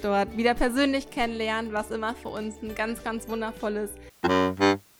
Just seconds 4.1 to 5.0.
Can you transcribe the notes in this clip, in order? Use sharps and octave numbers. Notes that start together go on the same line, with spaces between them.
F2
F#2
G2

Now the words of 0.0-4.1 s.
dort wieder persönlich kennenlernen, was immer für uns ein ganz, ganz wundervolles